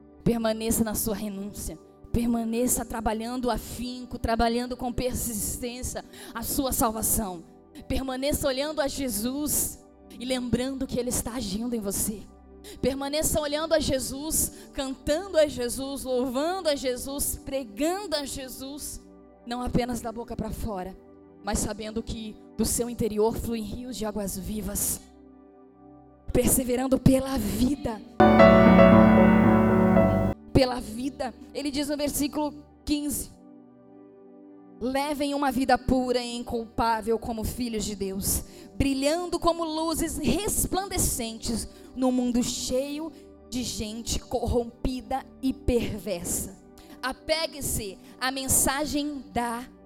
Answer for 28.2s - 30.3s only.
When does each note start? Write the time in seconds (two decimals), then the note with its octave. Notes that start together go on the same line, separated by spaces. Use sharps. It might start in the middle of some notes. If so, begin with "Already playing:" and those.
Already playing: B1 A2 F#3 B3 D5 F#5
28.39 B1 C#5 E5
28.66 B1
28.78 C#5 E5
28.92 A2
29.17 F#3
29.44 A2
29.70 F#3
29.95 G1 C#5 E5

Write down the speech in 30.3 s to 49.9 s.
pela vida. Ele diz no versículo 15: Levem uma vida pura e inculpável como filhos de Deus, brilhando como luzes resplandecentes no mundo cheio de gente corrompida e perversa. Apegue-se à mensagem da